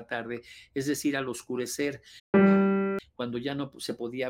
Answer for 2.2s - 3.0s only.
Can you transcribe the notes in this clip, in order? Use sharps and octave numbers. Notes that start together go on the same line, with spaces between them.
G3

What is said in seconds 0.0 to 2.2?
tarde, es decir, al oscurecer,